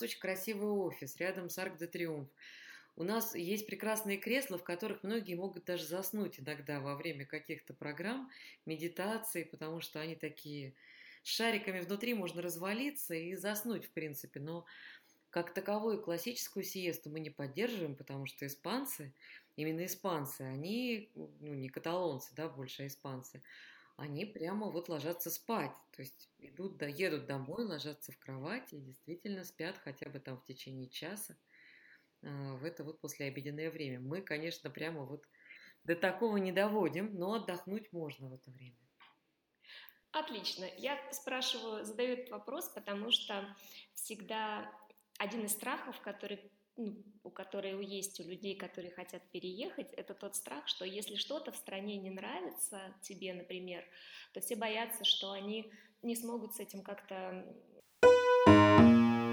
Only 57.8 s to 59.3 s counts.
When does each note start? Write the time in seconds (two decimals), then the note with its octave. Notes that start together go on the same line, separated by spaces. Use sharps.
58.03 B4
58.46 G#2
58.78 A#2